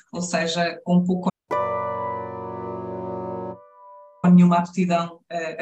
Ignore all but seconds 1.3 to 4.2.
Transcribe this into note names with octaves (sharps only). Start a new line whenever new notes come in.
F#2 A#2 F#3 B4 D5